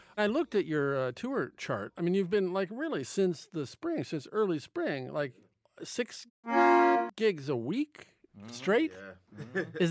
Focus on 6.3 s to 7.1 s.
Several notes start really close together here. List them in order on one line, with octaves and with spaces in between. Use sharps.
A#3 C#4 F4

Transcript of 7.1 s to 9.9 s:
gigs a week straight. Yeah, Is